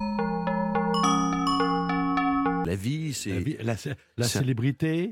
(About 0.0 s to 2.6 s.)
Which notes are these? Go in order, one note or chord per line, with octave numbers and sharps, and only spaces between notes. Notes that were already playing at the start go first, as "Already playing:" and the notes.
Already playing: G#3 A#5
F3
G#3
F3
C#6
C#4 D#6
C#4
C#6
F3
C#4
C#4
F3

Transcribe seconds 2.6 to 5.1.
la vie, c'est La, vie- la- la c'est- célébrité.